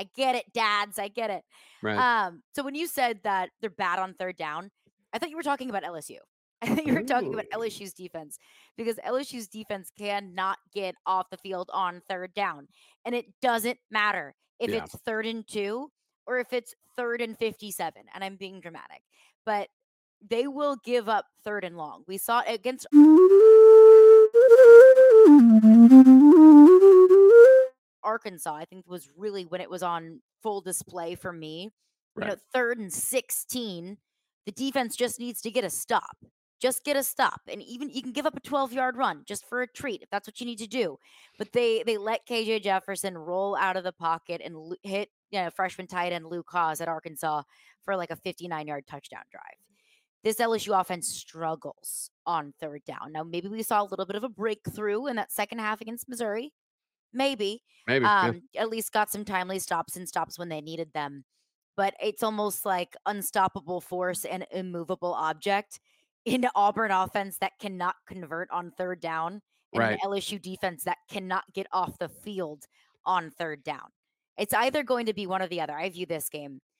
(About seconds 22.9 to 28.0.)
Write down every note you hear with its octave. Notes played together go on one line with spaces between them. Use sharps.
D4
D#4
F#4
G4
A4
A#4
C5
A#4
C5
A#4
C5
C5
A4
D4
A#3
A3
A3
A#3
C4
C4
D4
F#4
D#4
D4
F#4
G4
F#4
F#4
G4
A#4
C5